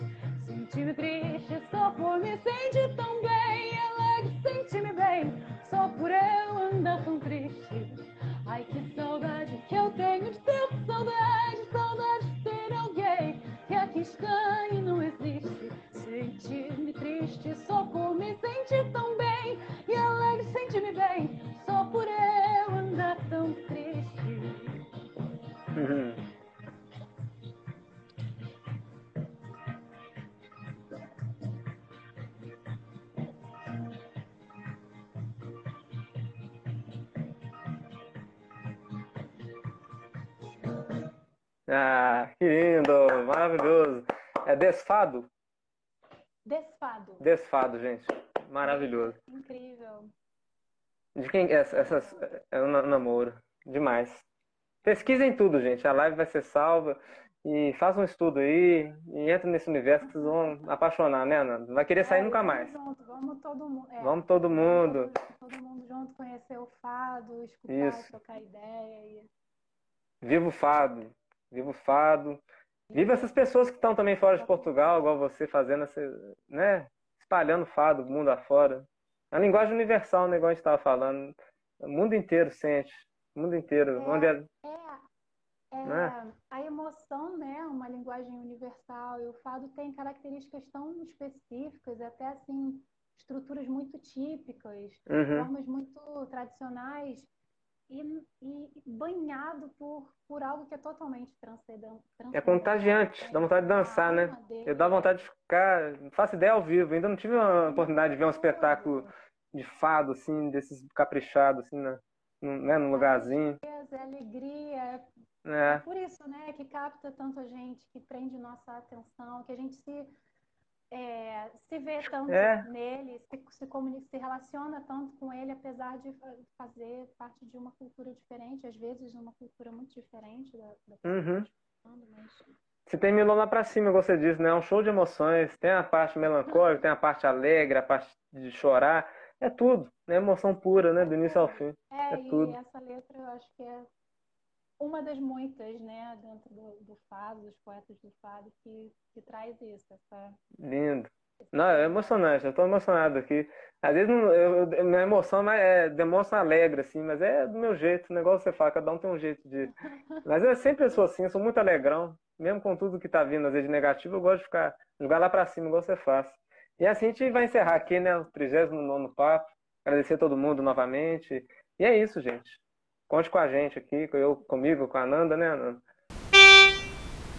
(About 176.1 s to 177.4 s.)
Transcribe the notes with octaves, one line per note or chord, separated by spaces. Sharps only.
G4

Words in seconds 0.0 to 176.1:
Senti-me triste só por me sentir tão bem, alegre, senti-me bem só por eu andar tão triste. Ai, que saudade Desfado. Gente. Maravilhoso. Incrível. De quem essa- essas é um namoro. Demais. Pesquisem tudo, gente. A live vai ser salva. E façam um estudo aí e entrem nesse universo que vocês vão apaixonar, né, Nanda? Não vai querer sair É, nunca mais. junto, vamos todo mundo. é, Vamos todo mundo. Todo, todo mundo junto conhecer o fado, escutar, Isso. trocar ideia. E... Viva o fado. Viva o fado. Viva essas pessoas que estão também fora de Portugal, igual você, fazendo essa, né? Espalhando fado mundo afora. É a linguagem universal, né, igual a gente estava falando. O mundo inteiro sente. O mundo inteiro. É. Onde é... É, é, Né? a emoção, né, é uma linguagem universal, e o fado tem características tão específicas, até assim, estruturas muito típicas, Uhum. formas muito tradicionais, e, e banhado por, por algo que é totalmente transcendente. É contagiante, dá vontade de dançar, né? Eu dá vontade de ficar. Não faço ideia ao vivo, ainda não tive a oportunidade de ver um espetáculo de fado, assim, desses caprichados, assim, né? Num, né, num lugarzinho. É alegria. É. é por isso, né, que capta tanto a gente, que prende nossa atenção, que a gente se é, se vê tanto é. nele, se, se, comunica, se relaciona tanto com ele, apesar de fazer parte de uma cultura diferente, às vezes uma cultura muito diferente da, da uhum. mas... Se tem Milona pra cima, você disse, né? É um show de emoções. Tem a parte melancólica, tem a parte alegre, a parte de chorar. É tudo, né? Emoção pura, né? Do início ao fim. É, é tudo. e essa letra eu acho que é uma das muitas, né, dentro do, do fado, dos poetas do fado, que, que traz isso. Essa... Lindo. Não, é emocionante, eu tô emocionado aqui. Às vezes eu, eu, minha emoção é, demonstra alegre, assim, mas é do meu jeito, o negócio você fala, cada um tem um jeito de. Mas eu sempre sou assim, eu sou muito alegrão, mesmo com tudo que tá vindo, às vezes de negativo, eu gosto de ficar, jogar lá pra cima, igual você faz. E assim a gente vai encerrar aqui, né, o 39 papo, agradecer a todo mundo novamente. E é isso, gente. Conte com a gente aqui, eu comigo, com a Nanda, né, Nanda?